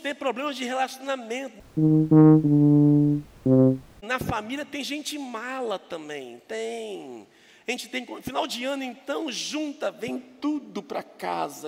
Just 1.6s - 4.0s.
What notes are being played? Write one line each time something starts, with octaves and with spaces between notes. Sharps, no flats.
D#3
D#3
D3
C3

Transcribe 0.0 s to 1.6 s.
ter problemas de relacionamento.